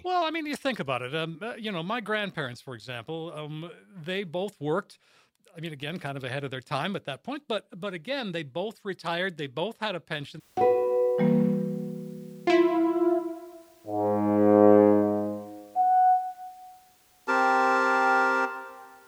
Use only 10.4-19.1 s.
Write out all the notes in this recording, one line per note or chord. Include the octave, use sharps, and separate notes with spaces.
F#4 B4 F#5
E3 G3 A#3
E4 F4
G#2
F#5
C4 G4 A#4 A5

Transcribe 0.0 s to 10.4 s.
Well, I mean, you think about it. Um, uh, you know, my grandparents, for example, um, they both worked. I mean, again, kind of ahead of their time at that point, but but again, they both retired. They both had a pension.